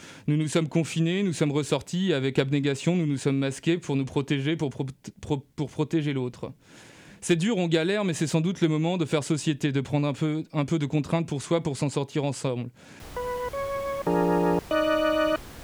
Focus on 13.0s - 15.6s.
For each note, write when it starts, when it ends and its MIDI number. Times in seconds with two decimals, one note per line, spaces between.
13.16 13.48 71
13.53 14.01 73
14.07 14.59 53
14.07 14.59 62
14.07 14.59 68
14.07 14.59 70
14.71 15.36 63
14.71 15.36 74
14.71 15.36 75
14.71 15.36 90